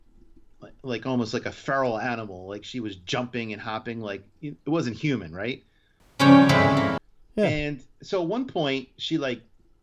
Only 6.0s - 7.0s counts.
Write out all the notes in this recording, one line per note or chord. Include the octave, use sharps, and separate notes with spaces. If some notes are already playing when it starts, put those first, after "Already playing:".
C#3 F3 G3 C#4 C#5 G5
G3 G#3 C4 E4 F4 A4
A#3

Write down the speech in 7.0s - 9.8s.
Yeah. And so at one point she like